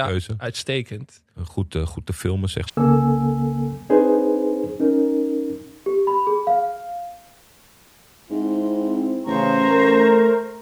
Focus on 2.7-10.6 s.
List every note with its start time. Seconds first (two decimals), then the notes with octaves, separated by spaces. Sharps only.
2.77 C2 C#3 A#3 A4 G#5 E6
3.89 C4 D4 D#4 G#4 B4 C5
4.80 C#4 D#4 A#4
5.86 G4
6.07 B5
6.27 G#4
6.47 F5
8.30 G#2 C4 E4
9.26 A1 C#3 C5 A#5 C#6
9.69 A3 A#4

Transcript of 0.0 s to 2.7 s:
locatiekeuze. Ja, uitstekend. Goed, goed te filmen, zeg maar.